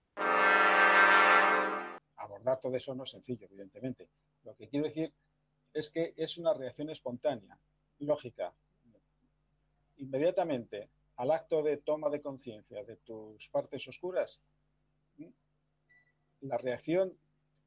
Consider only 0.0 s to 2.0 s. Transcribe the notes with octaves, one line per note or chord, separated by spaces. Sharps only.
F2 G#2 G3